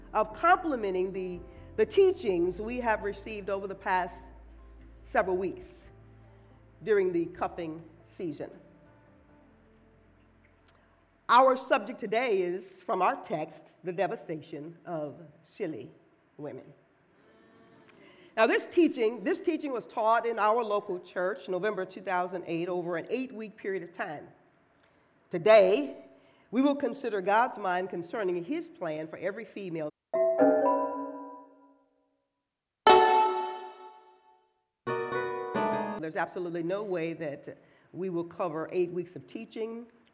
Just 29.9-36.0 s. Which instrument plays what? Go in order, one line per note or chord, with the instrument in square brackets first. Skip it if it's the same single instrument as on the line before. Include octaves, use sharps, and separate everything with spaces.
[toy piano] F#4 E5
C#4 D4 A4 B4 D#5 G5
C#5 B5
[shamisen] F#4 A4
[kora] F#4 A#4 D5 D#5
F#4 B4
G#3 A3 D4 D#4
D#4 G#4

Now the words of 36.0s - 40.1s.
There's absolutely no way that we will cover eight weeks of teaching.